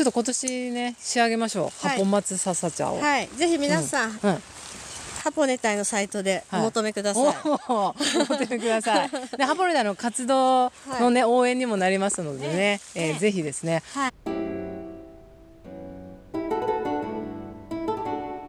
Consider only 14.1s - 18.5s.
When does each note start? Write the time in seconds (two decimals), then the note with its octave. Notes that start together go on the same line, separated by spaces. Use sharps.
14.26 F#2 F#3 A3 C4 E4 G4
15.64 F#2 E3 B3
16.34 E4 G4
16.50 F#4 A4
16.62 B4
16.67 F#4 A4
16.85 D4 F#4
17.02 G2 D3 A3 E4
17.71 E4
17.88 A4
17.97 G4
18.05 D4 F#4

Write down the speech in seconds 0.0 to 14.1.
ちょっと今年ね仕上げましょう、はい。松笹茶を、はい、ぜひ皆さん、うんハポネタイのサイトでお求めください、おーお求めください。で、ハポネタの活動のね、応援にもなりますのでね、えーね。ぜひですね、はい。